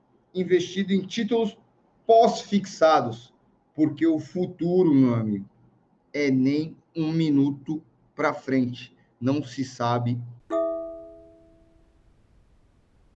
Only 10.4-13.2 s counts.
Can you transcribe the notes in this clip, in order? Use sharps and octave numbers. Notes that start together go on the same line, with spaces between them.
E4 G#4 E5 D#6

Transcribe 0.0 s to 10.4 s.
investido em títulos pós-fixados, porque o futuro, meu amigo, é nem um minuto para frente. Não se sabe